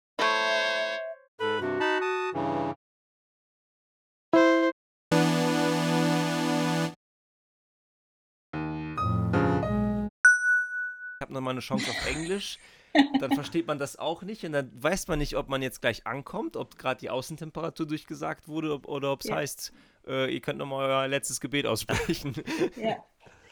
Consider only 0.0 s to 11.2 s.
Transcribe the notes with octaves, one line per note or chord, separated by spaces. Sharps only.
A3 E4 C5 C#5 E5
G#2 A4 B4 B5
G2 C3 F#4
D#4 A5 B5
A5 D#6
G2 C#3 E3
E4 C5
E3 B3 D4
D#2
F2 A2 D#6
G2 C#3 F3
B1 G#3 D#5
F#6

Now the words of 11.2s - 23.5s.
habe nochmal eine Chance auf Englisch, dann versteht man das auch nicht und dann weiß man nicht, ob man jetzt gleich ankommt, ob gerade die Außentemperatur durchgesagt wurde oder ob es ja. heißt, äh, ihr könnt nochmal euer letztes Gebet aussprechen. Ja.